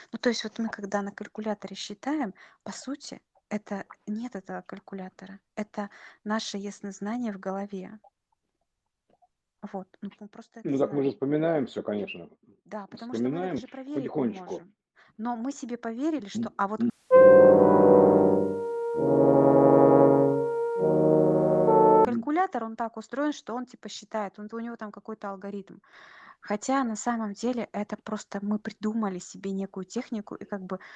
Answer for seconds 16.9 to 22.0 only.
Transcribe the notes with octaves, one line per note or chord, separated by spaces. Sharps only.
A1 G2 D#3 F#3 C5
B4
A#4
D#2 C#3 E3
D#2 D#3 F#3
A4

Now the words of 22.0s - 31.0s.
калькулятор, он так устроен, что он типа считает, он, у него там какой-то алгоритм. Хотя на самом деле это просто мы придумали себе некую технику и как бы